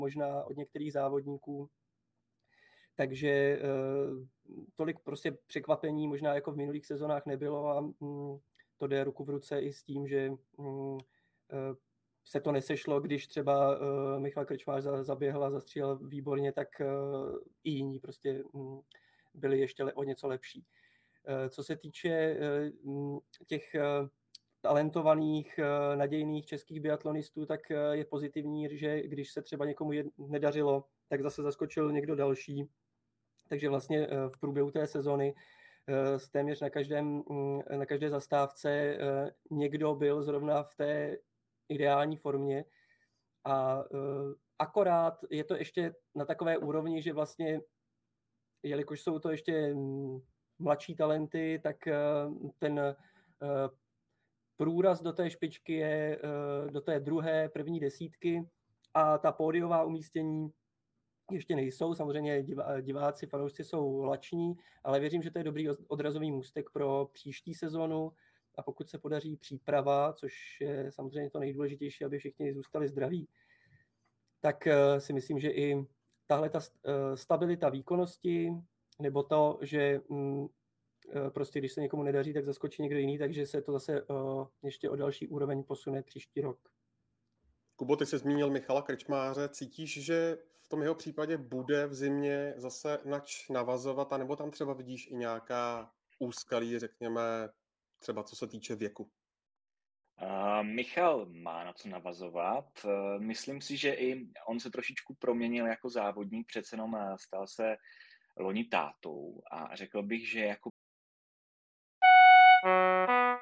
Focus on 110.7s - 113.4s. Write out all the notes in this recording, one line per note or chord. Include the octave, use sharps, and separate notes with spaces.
F#5
F#3
B3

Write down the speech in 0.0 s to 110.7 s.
možná od některých závodníků, takže tolik prostě překvapení možná jako v minulých sezonách nebylo a mm, to jde ruku v ruce i s tím, že mm, se to nesešlo, když třeba Michal Krčmář zaběhl a zastřílel výborně, tak i jiní prostě um, byli ještě o něco lepší. Uh, co se týče uh, těch uh, talentovaných, nadějných českých biatlonistů, tak je pozitivní, že když se třeba někomu nedařilo, tak zase zaskočil někdo další. Takže vlastně v průběhu té sezony téměř na, každém, um, na každé zastávce někdo byl zrovna v té ideální formě. A akorát je to ještě na takové úrovni, že vlastně, jelikož jsou to ještě mladší talenty, tak uh, ten uh, průraz do té špičky je uh, do té druhé, první desítky a ta pódiová umístění ještě nejsou. Samozřejmě diváci, fanoušci jsou lační, ale věřím, že to je dobrý odrazový můstek pro příští sezonu a pokud se podaří příprava, což je samozřejmě to nejdůležitější, aby všichni zůstali zdraví, tak eh, si myslím, že i tahle ta eh, stabilita výkonnosti, nebo to, že mm, prostě když se někomu nedaří, tak zaskočí někdo jiný, takže se to zase ještě o další úroveň posune příští rok. Kubo, ty jsi zmínil Michala Krčmáře. Cítíš, že v tom jeho případě bude v zimě zase nač navazovat, anebo tam třeba vidíš i nějaká úskalí, řekněme, třeba co se týče věku? Uh, Michal má na co navazovat. Uh, myslím si, že i on se trošičku proměnil jako závodník, přece jenom stal se loni tátou a řekl bych, že jako